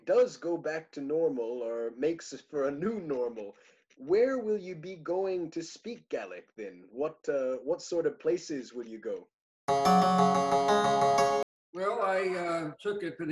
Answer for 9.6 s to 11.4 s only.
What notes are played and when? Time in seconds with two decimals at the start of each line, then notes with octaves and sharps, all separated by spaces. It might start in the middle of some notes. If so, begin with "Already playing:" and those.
9.68 C#3
9.85 F#3 D5
10.02 F#3
10.19 C#3
10.35 C#3
10.52 C#3
10.68 G#3
10.84 C#3
11.02 C#3
11.18 C#3 C#5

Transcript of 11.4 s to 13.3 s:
Well, I uh, took an